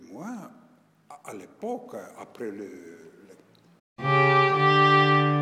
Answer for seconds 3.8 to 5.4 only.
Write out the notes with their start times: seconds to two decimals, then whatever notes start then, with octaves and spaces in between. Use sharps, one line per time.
4.02 C#3 G4
4.57 D3 G4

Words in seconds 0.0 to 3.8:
moi, à l'époque, après le,